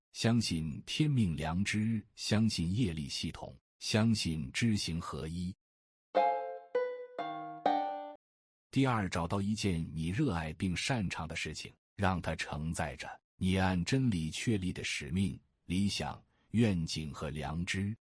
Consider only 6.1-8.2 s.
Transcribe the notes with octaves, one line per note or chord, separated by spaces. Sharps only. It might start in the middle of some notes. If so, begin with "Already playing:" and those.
A4 C5 F5 G5 G#5
B4
D#3 F5
D4 D#5 F#5 G5